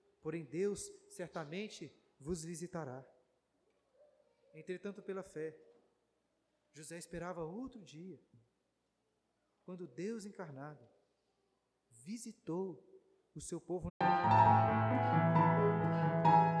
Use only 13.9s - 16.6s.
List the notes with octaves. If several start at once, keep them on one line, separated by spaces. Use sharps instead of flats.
F3 G5 A5
A2 A#5
A5
G#5 A#5
A2
A2
B3
E3
E3 A5 B5
G#3
E3
E3
E3 G#5 A#5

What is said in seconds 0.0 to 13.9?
porém Deus certamente vos visitará. Entretanto, pela fé, José esperava outro dia, quando Deus encarnado visitou o seu povo